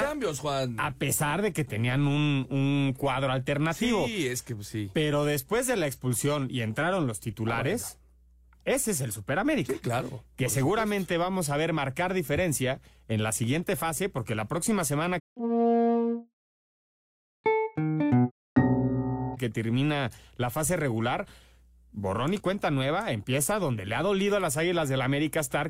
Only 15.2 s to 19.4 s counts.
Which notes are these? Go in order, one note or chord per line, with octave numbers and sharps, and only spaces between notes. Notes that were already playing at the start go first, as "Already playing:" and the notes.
A#3
A4
D#3
D4
B2
B1 C3 A#6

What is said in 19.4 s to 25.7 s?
que termina la fase regular, borrón y cuenta nueva empieza donde le ha dolido a las Águilas del América estar,